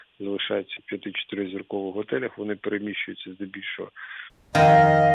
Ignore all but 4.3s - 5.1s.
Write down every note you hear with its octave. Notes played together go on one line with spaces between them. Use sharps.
F2 D#3 D#5 F5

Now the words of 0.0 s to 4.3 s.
залишаються в 5-4 зіркових готелях. Вони переміщуються здебільшого